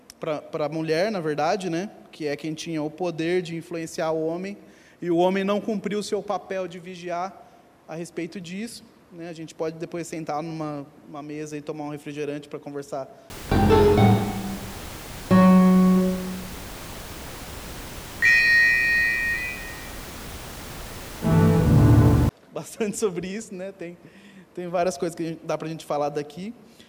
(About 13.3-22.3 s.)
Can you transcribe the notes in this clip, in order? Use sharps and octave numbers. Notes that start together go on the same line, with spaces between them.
F1 G#2 G4
G#4 A4
A2 G3 F#5
F#3
A#6 B6 D7 D#7
G1 G2 E3 A3
A1 D#2 B2 D3 E3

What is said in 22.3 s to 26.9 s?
bastante sobre isso. Né? Tem, tem várias coisas que dá para a gente falar daqui.